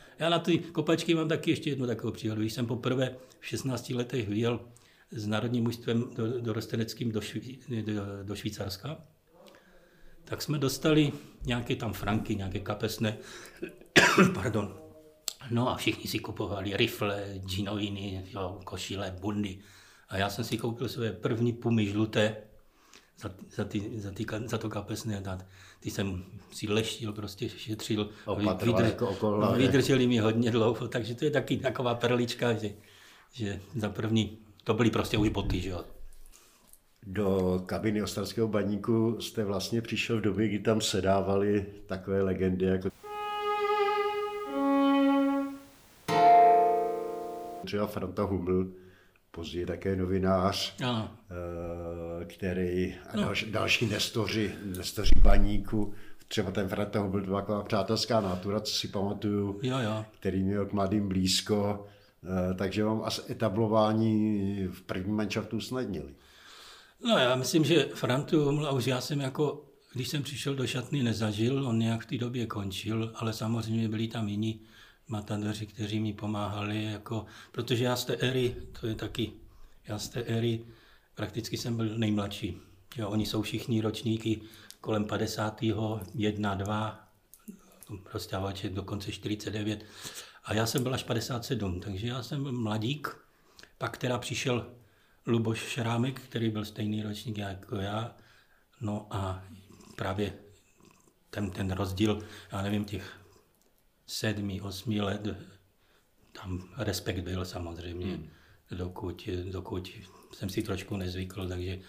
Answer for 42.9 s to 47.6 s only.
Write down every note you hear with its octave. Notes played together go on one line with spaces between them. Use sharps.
G#4
C#4
F3 A#3 D#4 A4